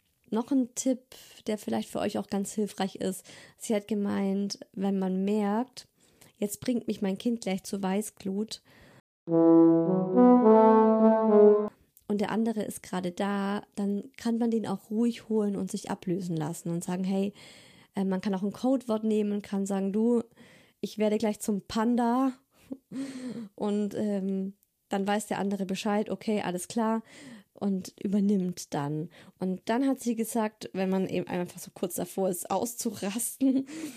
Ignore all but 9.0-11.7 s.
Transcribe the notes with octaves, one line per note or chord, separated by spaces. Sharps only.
E3
F#3
B3
A3
A3
G#3